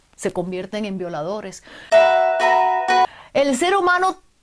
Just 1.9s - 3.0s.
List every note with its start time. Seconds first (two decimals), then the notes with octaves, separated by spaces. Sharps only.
1.91 F#4 B4 E5 A#5
2.40 F#4 B4 E5 A#5
2.88 F#4 B4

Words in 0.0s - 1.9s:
se convierten en violadores.